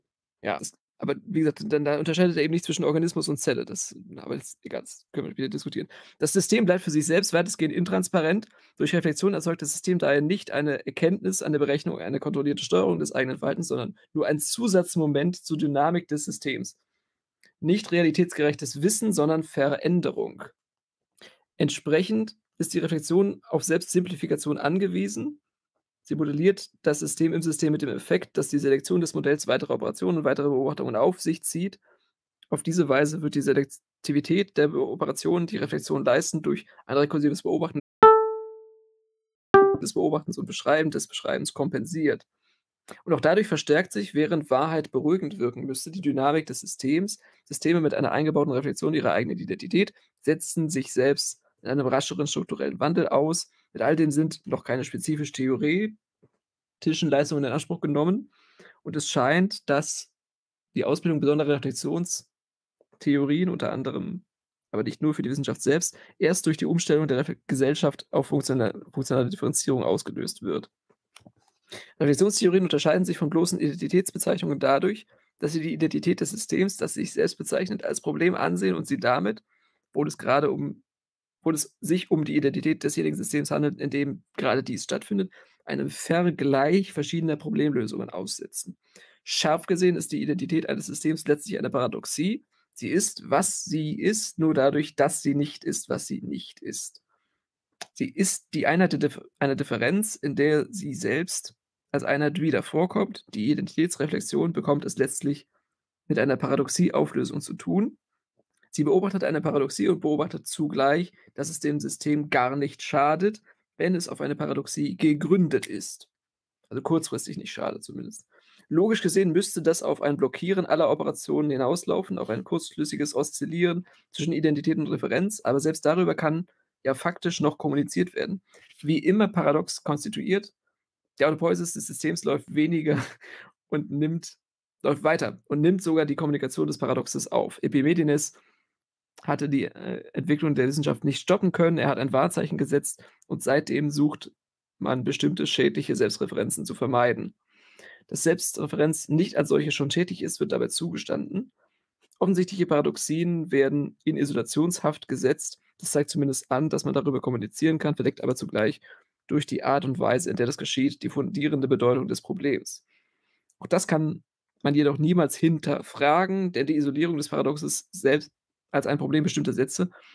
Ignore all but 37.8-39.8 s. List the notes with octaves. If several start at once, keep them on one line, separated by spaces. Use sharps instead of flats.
A4
G4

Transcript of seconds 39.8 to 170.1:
des Beobachtens und Beschreiben des Beschreibens kompensiert. Und auch dadurch verstärkt sich, während Wahrheit beruhigend wirken müsste, die Dynamik des Systems. Systeme mit einer eingebauten Reflexion ihrer eigenen Identität setzen sich selbst in einem rascheren strukturellen Wandel aus. Mit all dem sind noch keine spezifische Theorie, Leistungen in Anspruch genommen. Und es scheint, dass die Ausbildung besonderer Reflexionstheorien, unter anderem, aber nicht nur für die Wissenschaft selbst, erst durch die Umstellung der Gesellschaft auf funktionale, funktionale Differenzierung ausgelöst wird. Reflexionstheorien unterscheiden sich von bloßen Identitätsbezeichnungen dadurch, dass sie die Identität des Systems, das sich selbst bezeichnet, als Problem ansehen und sie damit, wo es gerade um wo es sich um die Identität desjenigen Systems handelt, in dem gerade dies stattfindet, einem Vergleich verschiedener Problemlösungen aussetzen. Scharf gesehen ist die Identität eines Systems letztlich eine Paradoxie. Sie ist, was sie ist, nur dadurch, dass sie nicht ist, was sie nicht ist. Sie ist die Einheit einer Differenz, in der sie selbst als Einheit wieder vorkommt. Die Identitätsreflexion bekommt es letztlich mit einer Paradoxieauflösung zu tun. Sie beobachtet eine Paradoxie und beobachtet zugleich, dass es dem System gar nicht schadet, wenn es auf eine Paradoxie gegründet ist. Also kurzfristig nicht schadet zumindest. Logisch gesehen müsste das auf ein Blockieren aller Operationen hinauslaufen, auf ein kurzflüssiges Oszillieren zwischen Identität und Referenz, aber selbst darüber kann ja faktisch noch kommuniziert werden. Wie immer paradox konstituiert, der Autopoiesis des Systems läuft weniger und nimmt, läuft weiter und nimmt sogar die Kommunikation des Paradoxes auf. Epimethenes hatte die äh, Entwicklung der Wissenschaft nicht stoppen können. Er hat ein Wahrzeichen gesetzt und seitdem sucht man bestimmte schädliche Selbstreferenzen zu vermeiden. Dass Selbstreferenz nicht als solche schon schädlich ist, wird dabei zugestanden. Offensichtliche Paradoxien werden in Isolationshaft gesetzt. Das zeigt zumindest an, dass man darüber kommunizieren kann, verdeckt aber zugleich durch die Art und Weise, in der das geschieht, die fundierende Bedeutung des Problems. Auch das kann man jedoch niemals hinterfragen, denn die Isolierung des Paradoxes selbst als ein Problem bestimmte Sätze